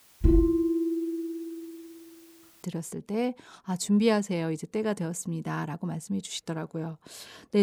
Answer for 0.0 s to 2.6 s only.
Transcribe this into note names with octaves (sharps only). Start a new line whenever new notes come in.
E4 F4